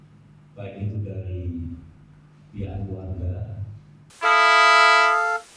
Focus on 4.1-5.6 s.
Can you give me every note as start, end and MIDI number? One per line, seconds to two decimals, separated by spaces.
4.23 5.13 64
4.23 5.36 69
4.23 5.36 77
4.23 5.18 87